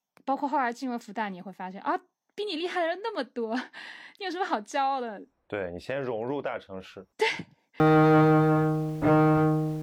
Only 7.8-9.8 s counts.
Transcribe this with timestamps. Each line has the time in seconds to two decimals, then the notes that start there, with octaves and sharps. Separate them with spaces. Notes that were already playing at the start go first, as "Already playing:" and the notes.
Already playing: D#3
9.02 D#3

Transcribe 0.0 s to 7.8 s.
包括后来进入复旦，你会发现啊，比你厉害的人那么多，你有什么好骄傲的？对你先融入大城市。对。